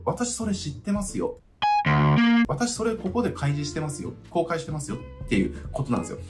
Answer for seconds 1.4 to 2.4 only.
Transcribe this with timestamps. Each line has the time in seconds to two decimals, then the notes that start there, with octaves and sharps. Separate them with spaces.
1.63 G#5
1.86 D2
2.17 A#3